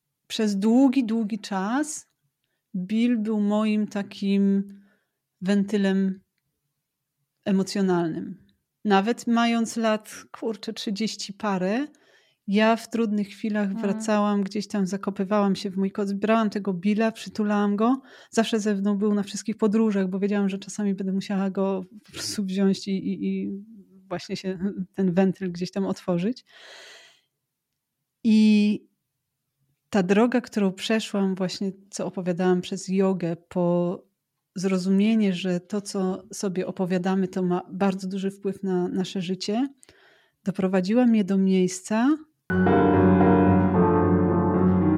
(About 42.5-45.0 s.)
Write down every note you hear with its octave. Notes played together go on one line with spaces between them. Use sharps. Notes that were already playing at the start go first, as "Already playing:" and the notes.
Already playing: F#2 F#6
D3 G3 A#3
F#2
D3 G3 A#3
F#2
D3 F3 A3
F#2
D3 F3 A3
F#2
D#3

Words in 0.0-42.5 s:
przez długi, długi czas Bill był moim takim wentylem emocjonalnym. Nawet mając lat, kurczę, 30 parę, ja w trudnych chwilach mhm. wracałam, gdzieś tam zakopywałam się w mój kot, zbierałam tego Billa, przytulałam go. Zawsze ze mną był na wszystkich podróżach, bo wiedziałam, że czasami będę musiała go po prostu wziąć i, i, i właśnie się ten wentyl gdzieś tam otworzyć. I ta droga, którą przeszłam, właśnie co opowiadałam przez jogę, po zrozumienie, że to, co sobie opowiadamy, to ma bardzo duży wpływ na nasze życie, doprowadziła mnie do miejsca,